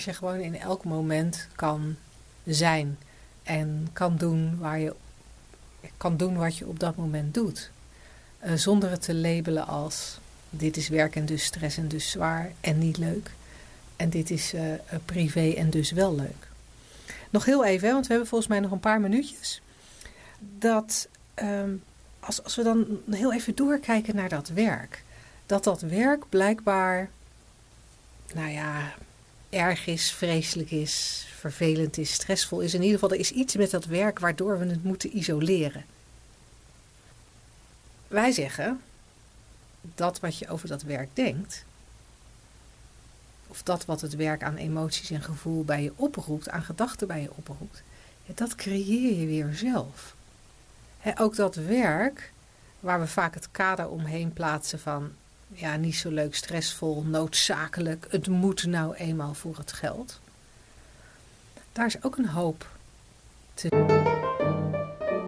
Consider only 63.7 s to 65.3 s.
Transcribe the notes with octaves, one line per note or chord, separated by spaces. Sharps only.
G2 D#3 A3 A4
A4
A#4
C5
G2 D#3 A3 D5
D5
D#5
F#3 A3 D5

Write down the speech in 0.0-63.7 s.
je gewoon in elk moment kan zijn en kan doen, waar je, kan doen wat je op dat moment doet. Eh, zonder het te labelen als dit is werk en dus stress en dus zwaar en niet leuk. En dit is eh, eh, privé en dus wel leuk. Nog heel even, want we hebben volgens mij nog een paar minuutjes. Dat ehm, als, als we dan heel even doorkijken naar dat werk. Dat dat werk blijkbaar nou ja, erg is, vreselijk is, vervelend is, stressvol is. In ieder geval, er is iets met dat werk waardoor we het moeten isoleren. Wij zeggen dat wat je over dat werk denkt, of dat wat het werk aan emoties en gevoel bij je oproept, aan gedachten bij je oproept, dat creëer je weer zelf. Ook dat werk, waar we vaak het kader omheen plaatsen van ja, niet zo leuk, stressvol, noodzakelijk. Het moet nou eenmaal voor het geld. Daar is ook een hoop te